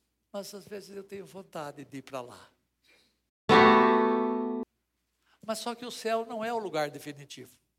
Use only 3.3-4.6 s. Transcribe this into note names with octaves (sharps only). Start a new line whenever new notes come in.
A3 B3 F#4 G4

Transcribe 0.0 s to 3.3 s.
mas às vezes eu tenho vontade de ir para lá.